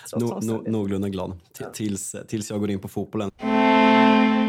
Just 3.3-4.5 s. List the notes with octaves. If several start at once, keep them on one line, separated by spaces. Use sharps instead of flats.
A3 C4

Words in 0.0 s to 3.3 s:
No, no, någorlunda glad ja. tills, tills jag går in på fotbollen.